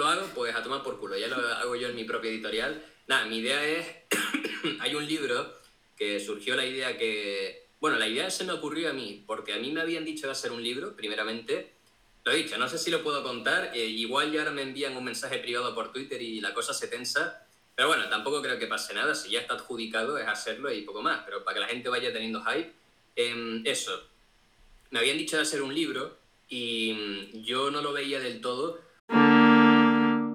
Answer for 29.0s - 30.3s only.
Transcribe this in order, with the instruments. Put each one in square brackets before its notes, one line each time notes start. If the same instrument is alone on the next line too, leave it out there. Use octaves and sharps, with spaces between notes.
[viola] D3 A#3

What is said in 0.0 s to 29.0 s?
lo hago, pues a tomar por culo, ya lo hago yo en mi propia editorial. Nada, mi idea es, hay un libro que surgió la idea que, bueno, la idea se me ocurrió a mí, porque a mí me habían dicho de hacer un libro, primeramente, lo he dicho, no sé si lo puedo contar, eh, igual ya ahora me envían un mensaje privado por Twitter y la cosa se tensa, pero bueno, tampoco creo que pase nada, si ya está adjudicado es hacerlo y poco más, pero para que la gente vaya teniendo hype, em, eso, me habían dicho de hacer un libro y mm, yo no lo veía del todo,